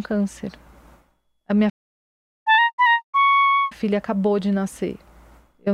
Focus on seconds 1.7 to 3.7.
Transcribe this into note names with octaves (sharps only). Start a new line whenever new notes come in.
A5
A#5
B5
A#5
C#6